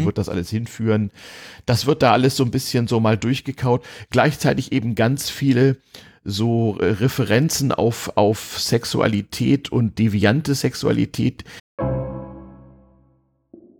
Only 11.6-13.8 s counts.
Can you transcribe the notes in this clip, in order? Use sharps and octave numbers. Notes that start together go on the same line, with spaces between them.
C2 C#4 E4 C5 C#5